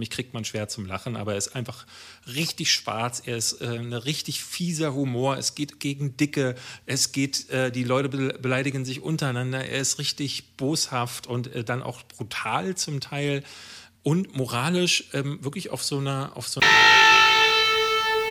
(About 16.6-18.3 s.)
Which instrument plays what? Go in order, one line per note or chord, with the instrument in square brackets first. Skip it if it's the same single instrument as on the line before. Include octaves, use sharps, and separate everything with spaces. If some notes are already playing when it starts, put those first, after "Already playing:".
[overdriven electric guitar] A4 A#5